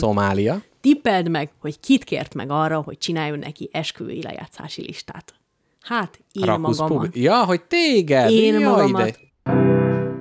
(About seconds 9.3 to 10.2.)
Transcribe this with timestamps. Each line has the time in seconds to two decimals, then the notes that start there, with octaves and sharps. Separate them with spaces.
9.46 C3
9.49 G2
9.51 E3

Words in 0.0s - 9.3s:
Szomália. Tippeld meg, hogy kit kért meg arra, hogy csináljon neki esküvői lejátszási listát. Hát, én Rakusz magamat. Pubi. Ja, hogy téged. Én ja, magamat ide.